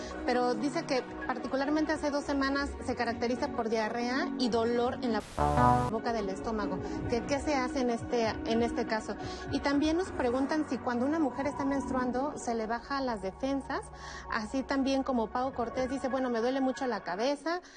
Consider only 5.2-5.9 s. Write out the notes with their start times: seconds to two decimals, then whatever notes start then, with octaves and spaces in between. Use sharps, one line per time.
5.38 D2 D3
5.57 B2 B3